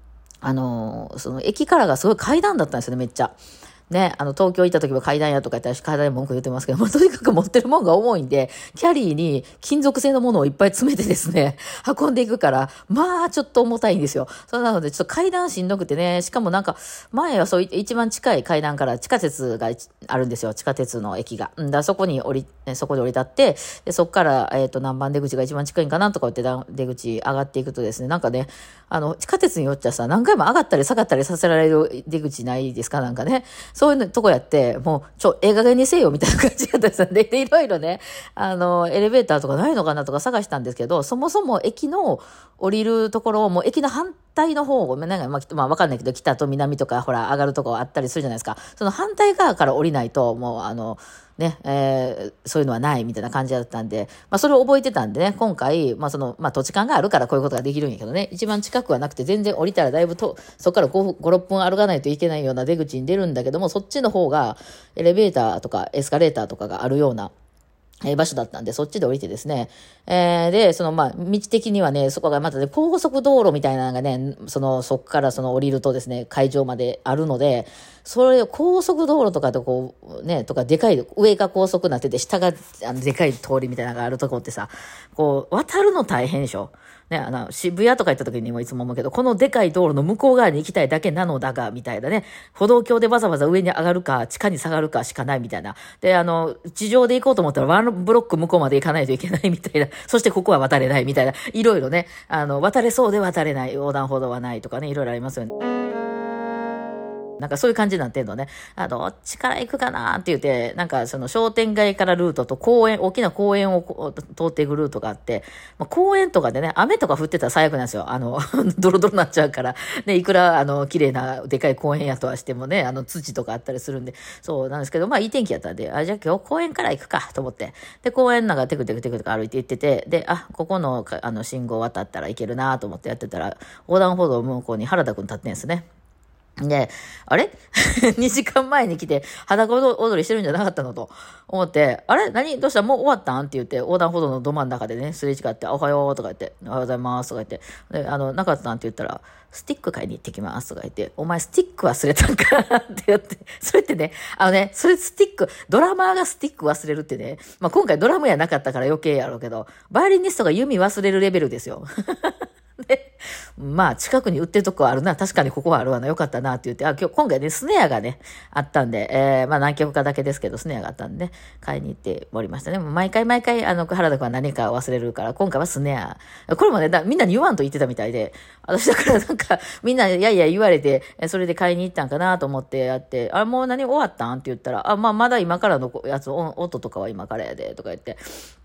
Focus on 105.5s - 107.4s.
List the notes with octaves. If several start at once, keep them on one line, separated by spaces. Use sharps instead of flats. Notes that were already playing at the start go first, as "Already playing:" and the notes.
Already playing: F#2 C#3 G#3
B3
A#3